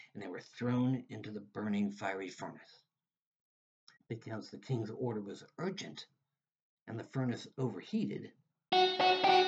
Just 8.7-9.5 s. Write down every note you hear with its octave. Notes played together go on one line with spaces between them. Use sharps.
F#4
F#4
G4
F#4